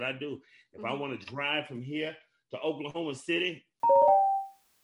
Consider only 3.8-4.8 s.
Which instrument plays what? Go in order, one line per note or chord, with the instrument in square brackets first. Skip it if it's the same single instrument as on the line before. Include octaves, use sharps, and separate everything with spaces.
[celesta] A#5
C#5
A#5
D5
G5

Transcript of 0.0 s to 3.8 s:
I do. If I Mhm. want to drive from here to Oklahoma City,